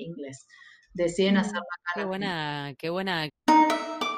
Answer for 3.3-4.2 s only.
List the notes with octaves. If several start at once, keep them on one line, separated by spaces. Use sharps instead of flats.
D#4
E5
D6